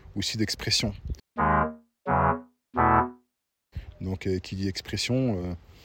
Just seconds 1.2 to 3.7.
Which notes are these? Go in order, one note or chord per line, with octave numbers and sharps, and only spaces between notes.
D#2 D#3 G#3
E2 C#3 F#3
E2 B2 A3 E4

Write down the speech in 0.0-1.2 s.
aussi d'expression.